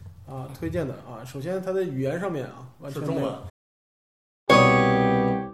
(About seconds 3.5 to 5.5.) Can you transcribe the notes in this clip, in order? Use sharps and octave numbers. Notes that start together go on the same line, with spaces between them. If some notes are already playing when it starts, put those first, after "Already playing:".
C2 B2 B3 G4 C#5 D#6